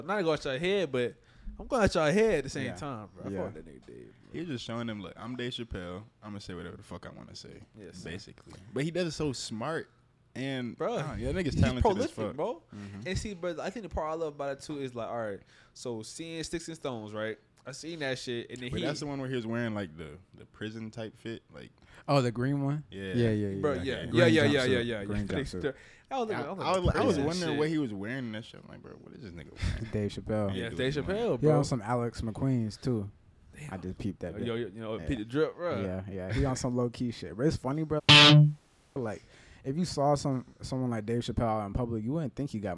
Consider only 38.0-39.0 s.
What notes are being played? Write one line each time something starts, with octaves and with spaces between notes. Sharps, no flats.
D3